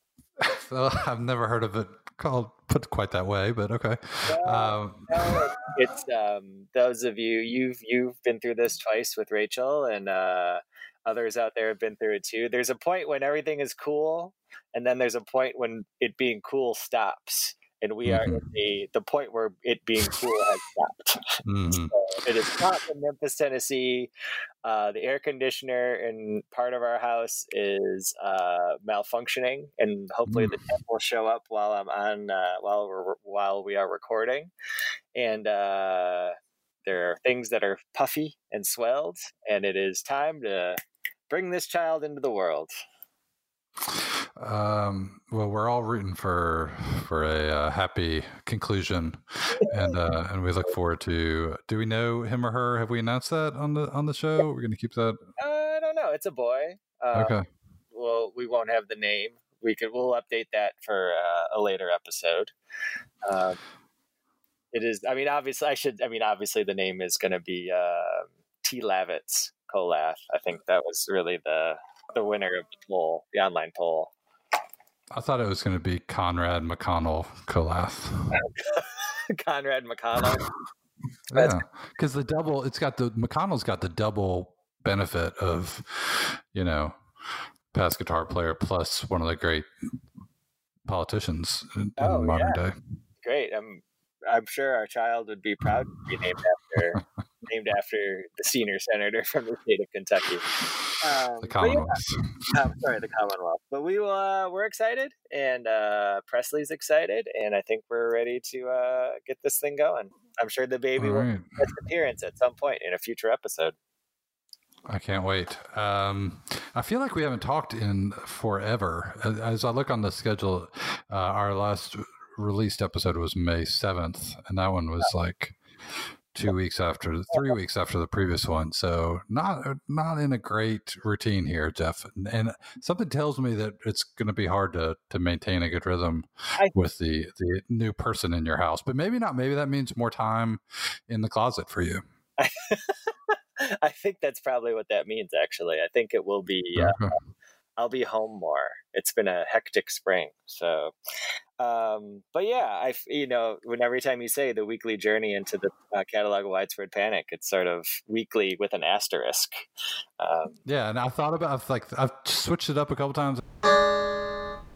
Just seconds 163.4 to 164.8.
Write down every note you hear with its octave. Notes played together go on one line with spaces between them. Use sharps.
G#3 D4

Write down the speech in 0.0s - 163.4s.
I've never heard of it called put quite that way, but okay. um, it's um, those of you you've you've been through this twice with Rachel, and uh, others out there have been through it too. There's a point when everything is cool, and then there's a point when it being cool stops. And we mm-hmm. are at the, the point where it being cool has stopped. Mm-hmm. so it is hot in Memphis, Tennessee. Uh, the air conditioner in part of our house is uh, malfunctioning, and hopefully mm. the temp will show up while I'm on uh, while we're while we are recording. And uh, there are things that are puffy and swelled, and it is time to bring this child into the world. Um, well, we're all rooting for for a uh, happy conclusion, and uh, and we look forward to. Do we know him or her? Have we announced that on the on the show? We're going to keep that. Uh, I don't know. It's a boy. Um, okay. Well, we won't have the name. We could. We'll update that for uh, a later episode. Um, it is. I mean, obviously, I should. I mean, obviously, the name is going to be uh, T. Lavitz Kollath. I think that was really the the winner of the poll, the online poll. I thought it was going to be Conrad McConnell Kollath. Conrad McConnell. yeah, because the double, it's got the McConnell's got the double benefit of, you know, past guitar player plus one of the great politicians in, oh, modern yeah. day. Great. I'm I'm sure our child would be proud to be named after named after the senior senator from the state of Kentucky. Um, the Commonwealth. Yeah, I'm sorry, the Commonwealth. But we will. Uh, we're excited, and uh, Presley's excited, and I think we're ready to uh, get this thing going. I'm sure the baby All will right. make an appearance at some point in a future episode. I can't wait. Um, I feel like we haven't talked in forever. As I look on the schedule, uh, our last released episode was May 7th, and that one was like two weeks after, three weeks after the previous one. So not not in a great routine here, Jeff. And something tells me that it's going to be hard to to maintain a good rhythm with the the new person in your house. But maybe not. Maybe that means more time in the closet for you. I think that's probably what that means. Actually, I think it will be. Uh, I'll be home more. It's been a hectic spring, so um, but yeah, I you know when every time you say the weekly journey into the uh, catalog of widespread panic, it's sort of weekly with an asterisk. Um, yeah, and I thought about I've like I've switched it up a couple times,